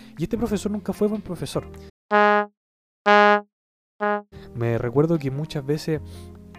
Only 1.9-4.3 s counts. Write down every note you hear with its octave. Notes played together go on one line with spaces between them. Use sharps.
G#3
G#3
G#3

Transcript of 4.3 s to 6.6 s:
Me recuerdo que muchas veces